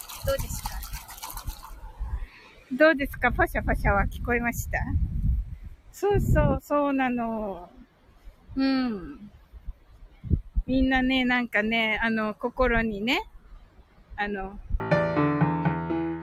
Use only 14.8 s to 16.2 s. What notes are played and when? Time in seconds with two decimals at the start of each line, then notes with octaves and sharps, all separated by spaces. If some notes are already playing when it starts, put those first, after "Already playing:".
Already playing: A1
14.91 E2 D5
15.16 D3
15.41 E2
15.65 E2
15.90 E3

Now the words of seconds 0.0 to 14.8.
どうですか？どうですか？パシャパシャは聞こえました？そうそう、そうなの。うん。みんなね、なんかね、あの、心にね、あの、